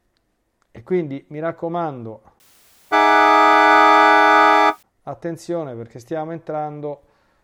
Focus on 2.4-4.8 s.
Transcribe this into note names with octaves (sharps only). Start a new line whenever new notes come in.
D#4 G#4 E5 F#5 D6 F#6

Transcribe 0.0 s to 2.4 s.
e quindi mi raccomando,